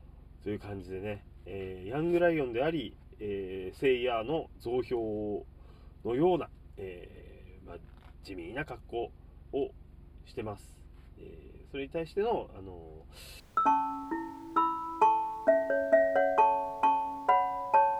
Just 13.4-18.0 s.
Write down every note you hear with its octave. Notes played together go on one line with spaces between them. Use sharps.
E6
C#4 A5 C#6
E4
E4 B5 E6
A4 A5 C#6
C#4 E5
C#5
C#4 E5
C#5 F#5
A4 A5 C#6
C#4 A5 C#6
C#5 F#5 B5
C#5 A5 C#6